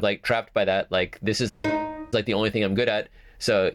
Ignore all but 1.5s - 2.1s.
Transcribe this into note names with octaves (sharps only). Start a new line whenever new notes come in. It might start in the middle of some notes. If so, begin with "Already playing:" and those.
D#4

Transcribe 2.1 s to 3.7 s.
like the only thing I'm good at. So